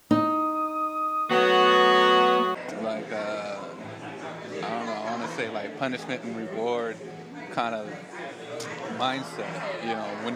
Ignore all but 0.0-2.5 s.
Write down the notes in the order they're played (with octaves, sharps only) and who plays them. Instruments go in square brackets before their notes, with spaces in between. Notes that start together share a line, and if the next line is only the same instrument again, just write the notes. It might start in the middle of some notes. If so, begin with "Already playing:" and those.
[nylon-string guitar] D#4 [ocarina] D#6
[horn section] F#3 A3 F#4 [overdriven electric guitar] B3